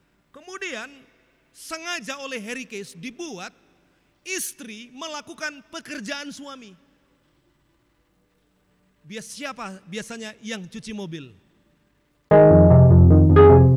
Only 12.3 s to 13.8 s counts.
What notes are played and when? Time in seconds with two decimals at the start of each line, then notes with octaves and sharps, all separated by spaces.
12.31 D#3 G#3
12.50 F2
12.70 C3
12.90 F2
13.10 D#3
13.30 F2
13.36 G#4
13.49 C3